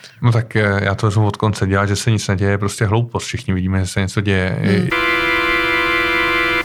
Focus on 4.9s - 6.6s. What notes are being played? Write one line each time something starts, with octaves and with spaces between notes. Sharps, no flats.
E4 F4 B4 C6 D6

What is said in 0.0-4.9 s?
No tak eh, já to vezmu od konce. Dělat, že se nic neděje, je prostě hloupost. Všichni vidíme, že se něco děje, mm.